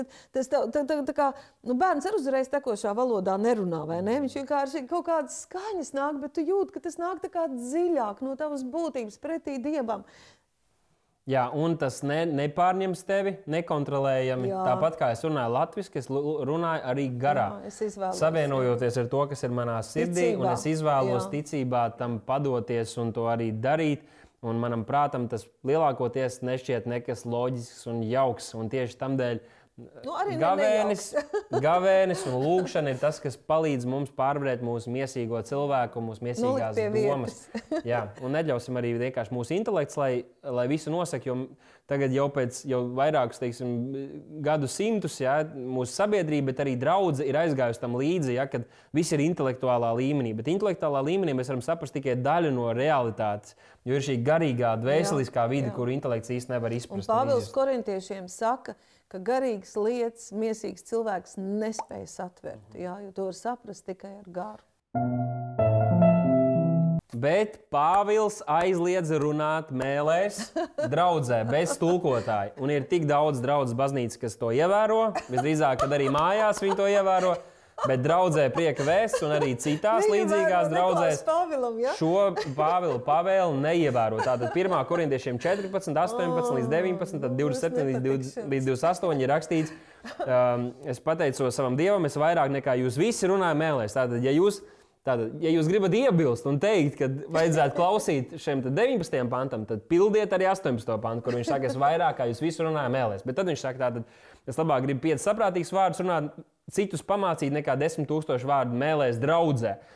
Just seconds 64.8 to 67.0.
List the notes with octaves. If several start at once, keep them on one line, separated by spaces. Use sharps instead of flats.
B2 F5
A2 E5
F5
F3
E5
C3
E3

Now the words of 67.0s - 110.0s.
Bet Pāvils aizliedz runāt mēlēs, draudzē, bez tulkotāja. Un ir tik daudz draugu baznīcas, kas to ievēro. Visdrīzāk, kad arī mājās viņi to ievēro. Bet draudzē prieka vēsts un arī citās līdzīgās draudzēs Pāvilam, ja? šo Pāvila pavēlu neievēro. Tātad 1. korintiešiem 14, 18 līdz 19, tad 27 līdz 20 līdz 28 ir rakstīts. Um, es pateicos savam dievam, es vairāk nekā jūs visi runājat mēlēs. Tātad, ja jūs Tātad, ja jūs gribat iebilst un teikt, ka vajadzētu klausīt šiem te 19. pantam, tad pildiet arī 18. pantu, kur viņš saka, es vairāk kā jūs visi runājat mēlēs. Bet tad viņš saka, tātad, es labāk gribu 5 saprātīgus vārdus runāt, citus pamācīt nekā 10 tūkstošu vārdu mēlēs draudzē.